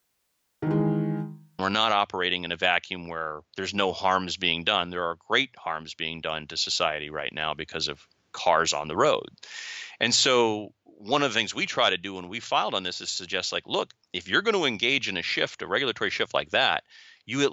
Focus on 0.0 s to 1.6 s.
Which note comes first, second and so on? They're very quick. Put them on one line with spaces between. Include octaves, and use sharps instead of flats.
D#3 E3 G#3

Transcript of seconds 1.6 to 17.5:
we're not operating in a vacuum where there's no harms being done. There are great harms being done to society right now because of cars on the road. And so, one of the things we try to do when we filed on this is suggest, like, look, if you're going to engage in a shift, a regulatory shift like that, you at